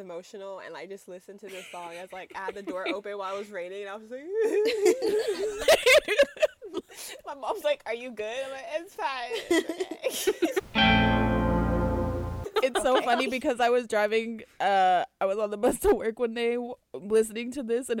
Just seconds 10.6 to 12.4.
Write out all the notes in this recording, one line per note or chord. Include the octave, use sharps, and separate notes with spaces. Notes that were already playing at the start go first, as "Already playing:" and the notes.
A#1 F2 F3 A3 C#4 G5